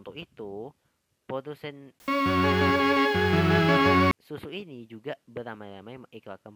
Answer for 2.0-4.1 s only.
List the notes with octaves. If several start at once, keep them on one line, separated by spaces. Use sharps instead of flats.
C#4
F#2
G#4
C#4
G#4
G#4
F#2
E3
G#4
C#4
F#2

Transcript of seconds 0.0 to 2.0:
untuk itu, produsen